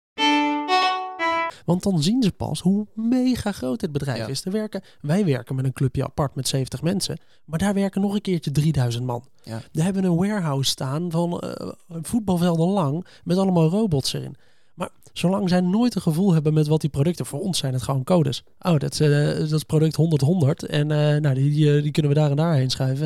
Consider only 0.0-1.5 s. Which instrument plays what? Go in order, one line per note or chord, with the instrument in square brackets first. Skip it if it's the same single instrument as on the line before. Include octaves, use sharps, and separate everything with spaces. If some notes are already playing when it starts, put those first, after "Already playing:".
[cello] D4 [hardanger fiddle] A4
[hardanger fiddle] F#4
[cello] E4